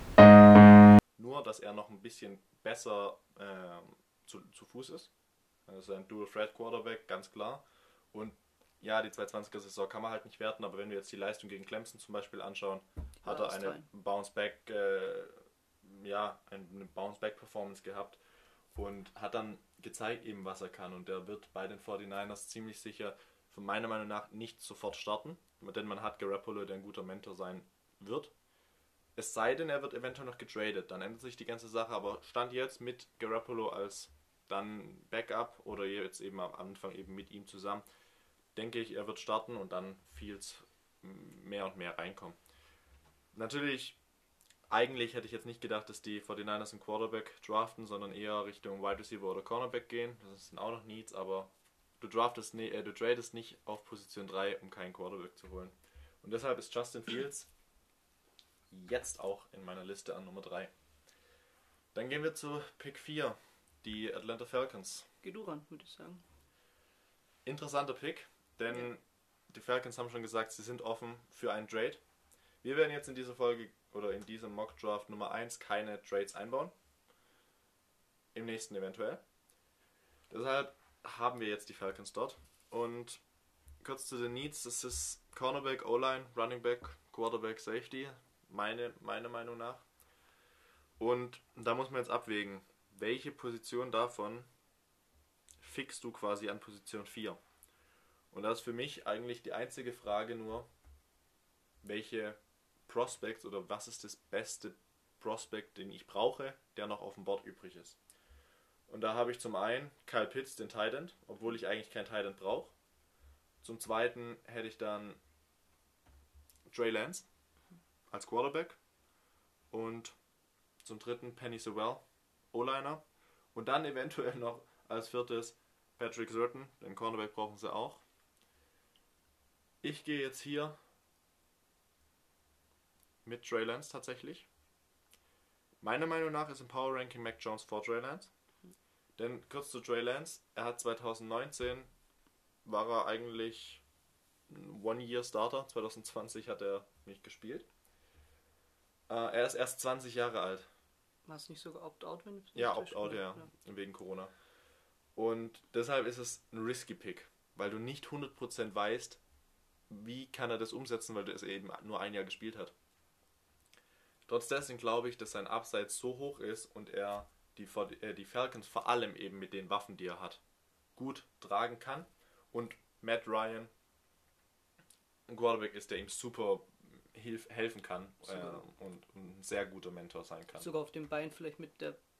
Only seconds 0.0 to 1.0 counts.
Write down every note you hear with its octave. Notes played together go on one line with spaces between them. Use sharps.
G#2 D#5
G#2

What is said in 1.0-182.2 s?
nur dass er noch ein bisschen besser ähm, zu, zu Fuß ist. Also ein Dual Threat Quarterback, ganz klar. Und ja, die 220er Saison kann man halt nicht werten, aber wenn wir jetzt die Leistung gegen Clemson zum Beispiel anschauen, hat war er eine. Bounce Back, äh, ja, eine Bounce Back Performance gehabt und hat dann gezeigt eben, was er kann. Und der wird bei den 49ers ziemlich sicher, von meiner Meinung nach, nicht sofort starten, denn man hat Garoppolo, der ein guter Mentor sein wird. Es sei denn, er wird eventuell noch getradet, dann ändert sich die ganze Sache, aber stand jetzt mit Garoppolo als dann Backup oder jetzt eben am Anfang eben mit ihm zusammen, denke ich, er wird starten und dann Fields mehr und mehr reinkommen. Natürlich, eigentlich hätte ich jetzt nicht gedacht, dass die 49ers einen Quarterback draften, sondern eher Richtung Wide Receiver oder Cornerback gehen. Das sind auch noch Needs, aber du draftest, äh, du tradest nicht auf Position 3, um keinen Quarterback zu holen. Und deshalb ist Justin Fields jetzt auch in meiner Liste an Nummer 3. Dann gehen wir zu Pick 4, die Atlanta Falcons. Geh du ran, würde ich sagen. Interessanter Pick, denn Ja. die Falcons haben schon gesagt, sie sind offen für einen Trade. Wir werden jetzt in dieser Folge oder in diesem Mock Draft Nummer 1 keine Trades einbauen. Im nächsten eventuell. Deshalb haben wir jetzt die Falcons dort. Und kurz zu den Needs: Das ist Cornerback, O-Line, Running Back, Quarterback, Safety. Meine, meine Meinung nach. Und da muss man jetzt abwägen, welche Position davon fixst du quasi an Position 4. Und das ist für mich eigentlich die einzige Frage nur, welche Prospects oder was ist das beste Prospect, den ich brauche, der noch auf dem Board übrig ist. Und da habe ich zum einen Kyle Pitts, den Titan, obwohl ich eigentlich keinen Titan brauche. Zum zweiten hätte ich dann Trey Lance als Quarterback. Und zum dritten Penny Sewell, O-Liner. Und dann eventuell noch als viertes Patrick Surton, den Cornerback brauchen sie auch. Ich gehe jetzt hier mit Trey Lance tatsächlich. Meiner Meinung nach ist im Power Ranking Mac Jones vor Trey Lance. Denn kurz zu Trey Lance, er hat 2019 war er eigentlich ein One-Year-Starter. 2020 hat er nicht gespielt. Äh, er ist erst 20 Jahre alt. War es nicht sogar Opt-out, wenn du Ja? Opt-out, ja, wegen Corona. Und deshalb ist es ein risky Pick, weil du nicht 100% weißt, wie kann er das umsetzen, weil er es eben nur ein Jahr gespielt hat. Trotz dessen glaube ich, dass sein Upside so hoch ist und er die, äh, die Falcons vor allem eben mit den Waffen, die er hat, gut tragen kann. Und Matt Ryan ein Quarterback ist, der ihm super hilf helfen kann äh, und ein sehr guter Mentor sein kann. Sogar auf dem Bein vielleicht mit der